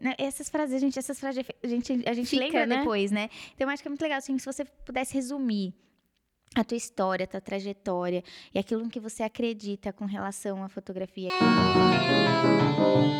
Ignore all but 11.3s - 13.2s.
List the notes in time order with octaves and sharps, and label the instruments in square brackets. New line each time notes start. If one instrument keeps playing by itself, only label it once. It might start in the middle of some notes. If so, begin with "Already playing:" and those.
Already playing: [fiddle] F#4
[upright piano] D#3 F#3 A#3
F#2
D#3 F#3 A#3
[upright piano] C3 [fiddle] F4
[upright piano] E3 G#3 C#4
[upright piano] C3 [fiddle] E4
[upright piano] E3 G#3 C#4
[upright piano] D3 [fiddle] D4
[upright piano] G3 C4 D#4
D3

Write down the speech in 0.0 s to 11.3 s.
Né? Essas frases, a gente, essas frases a gente, a gente Fica, lembra né? depois, né? Então, eu acho que é muito legal, assim, se você pudesse resumir a tua história, a tua trajetória e aquilo que você acredita com relação à fotografia